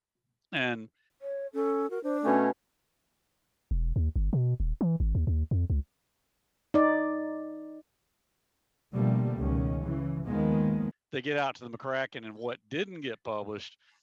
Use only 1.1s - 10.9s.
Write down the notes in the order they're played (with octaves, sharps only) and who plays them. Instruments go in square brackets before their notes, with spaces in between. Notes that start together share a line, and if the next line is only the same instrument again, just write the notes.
[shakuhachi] C#5
[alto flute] C#4 [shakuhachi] A4
[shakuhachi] F#4 [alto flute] A#4
[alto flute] D4 [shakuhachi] C5
[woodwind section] B2 A3 C#4 [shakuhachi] A4
[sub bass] E1
D#2
G1
B2
D#1
E3
G#1
D#2
D#2
F2
C#2
[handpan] D#4 D5
[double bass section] B2 D3 F3 G3 A3 A#3
C#2 B2 D#3 C#4
C#3 E3
D#2 D#3 F3 G#3 A#3 B3